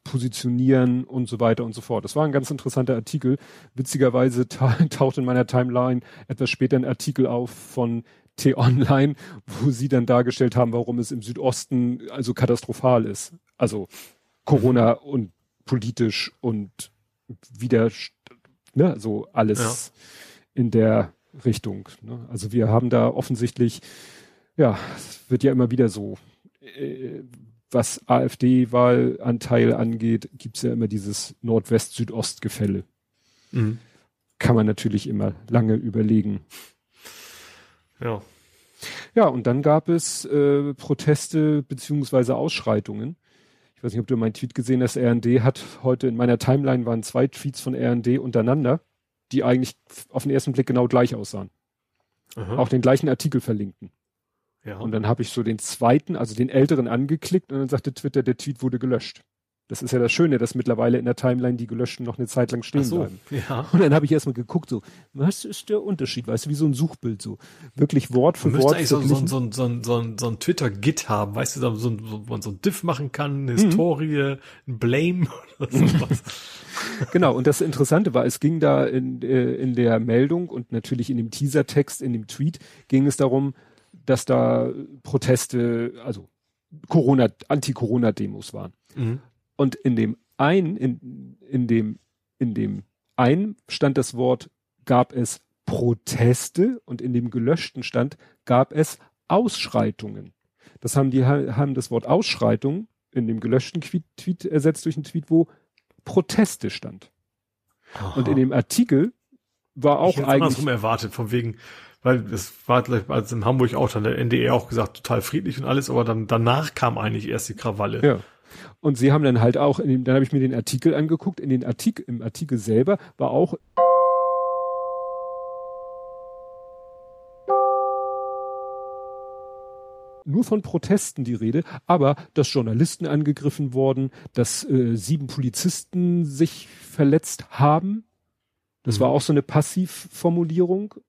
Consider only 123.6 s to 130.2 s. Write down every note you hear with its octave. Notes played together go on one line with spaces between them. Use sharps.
C5 F5 C6
G4 C5 G5 D6